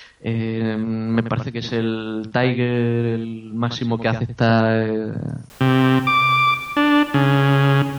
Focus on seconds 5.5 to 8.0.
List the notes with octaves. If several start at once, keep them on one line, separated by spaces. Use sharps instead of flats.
C3
D6
D4
C#3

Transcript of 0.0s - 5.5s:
eh, me parece que es el Tiger el máximo que acepta eh,